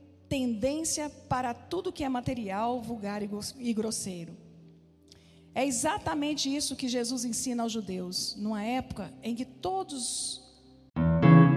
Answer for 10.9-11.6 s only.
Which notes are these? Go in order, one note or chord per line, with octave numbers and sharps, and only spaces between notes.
E2
C#3 E3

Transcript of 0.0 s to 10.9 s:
tendência para tudo que é material, vulgar e grosseiro. É exatamente isso que Jesus ensina aos judeus, numa época em que todos